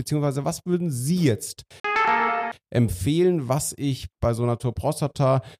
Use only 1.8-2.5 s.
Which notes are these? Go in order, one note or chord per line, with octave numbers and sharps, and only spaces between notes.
G#4
A4
A#3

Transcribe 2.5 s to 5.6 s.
empfehlen, was ich bei so einer Tourprostata